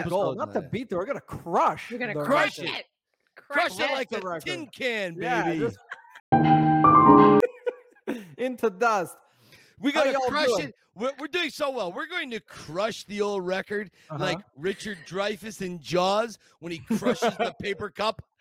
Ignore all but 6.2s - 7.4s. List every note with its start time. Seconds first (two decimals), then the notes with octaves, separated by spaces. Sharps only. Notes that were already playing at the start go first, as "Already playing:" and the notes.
6.32 D#3 A#3 D#4 G5
6.84 D6
6.95 C6
7.06 D3 G#3 D4 A#5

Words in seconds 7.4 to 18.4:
just into dust. We How gotta crush doing? it. We're, we're doing so well. We're going to crush the old record Uh-huh. like Richard Dreyfuss in Jaws when he crushes the paper cup